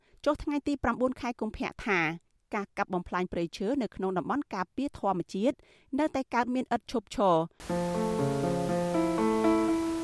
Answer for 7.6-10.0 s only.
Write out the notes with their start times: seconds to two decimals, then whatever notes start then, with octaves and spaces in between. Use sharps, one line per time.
7.69 F3
7.94 A3
8.19 C#3
8.43 F3
8.69 F3
8.94 E4
9.18 A3
9.44 E4
9.68 E4